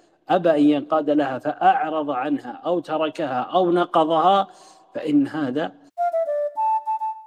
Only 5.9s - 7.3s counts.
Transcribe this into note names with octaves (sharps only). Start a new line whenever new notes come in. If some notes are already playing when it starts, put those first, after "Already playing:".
F5
E5
D5
A5
A5
A5